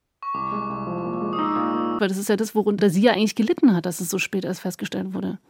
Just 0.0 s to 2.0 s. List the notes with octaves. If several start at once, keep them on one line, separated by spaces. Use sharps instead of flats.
C#6
C2 D6
G#3
C2
F3
A#2
G#3
D#6
D#4 E6
A#2
A#2